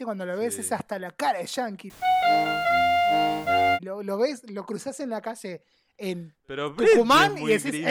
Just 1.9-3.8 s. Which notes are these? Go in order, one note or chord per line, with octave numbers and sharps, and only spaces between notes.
F#5
D#3 G#3 F5
F5
F2 F5
D#3 G#3
F#2 F5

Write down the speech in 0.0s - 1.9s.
Cuando lo ves Sí. es hasta la cara de yankee.